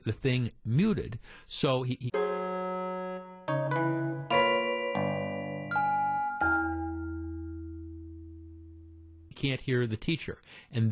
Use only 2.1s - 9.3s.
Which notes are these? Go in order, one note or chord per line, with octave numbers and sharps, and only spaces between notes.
F#3 G#4 C5
C#3 D#4 C#5
E3 B4
A#3 F4 B4 C#5 B5 B6 D7 F7
G1
G#5 F6
E2 F6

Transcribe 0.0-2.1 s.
the thing muted, so he, he